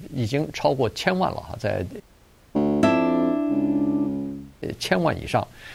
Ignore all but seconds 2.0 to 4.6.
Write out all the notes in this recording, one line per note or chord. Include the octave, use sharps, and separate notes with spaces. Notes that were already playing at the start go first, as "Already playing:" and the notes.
D2
F2 D4 E4 E5
C#2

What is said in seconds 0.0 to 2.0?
已经超过千万了哈，在